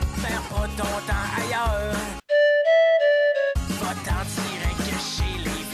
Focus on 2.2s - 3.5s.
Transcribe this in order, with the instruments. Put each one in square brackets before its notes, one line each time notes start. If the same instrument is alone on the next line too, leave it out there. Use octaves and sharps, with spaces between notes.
[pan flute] D5
E5
D5
C#5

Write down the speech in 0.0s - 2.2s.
perds pas ailleurs.